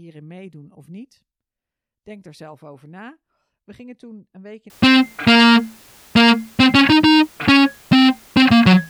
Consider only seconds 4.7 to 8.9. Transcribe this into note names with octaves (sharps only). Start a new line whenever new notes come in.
C4
A#3
A#3
C4
C#4
D#4
D#4
C#4
C4
C4
A#3
F#3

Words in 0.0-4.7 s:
hierin meedoen of niet? Denk er zelf over na. We gingen toen een weekje